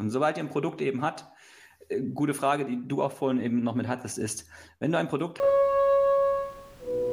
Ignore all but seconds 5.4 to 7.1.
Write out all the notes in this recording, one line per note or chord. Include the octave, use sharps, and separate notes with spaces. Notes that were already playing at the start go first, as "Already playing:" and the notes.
Already playing: C#5
B1 A#2 B4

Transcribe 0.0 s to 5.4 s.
Und sobald ihr ein Produkt eben hat, gute Frage, die du auch vorhin eben noch mit hattest, ist, wenn du ein Produkt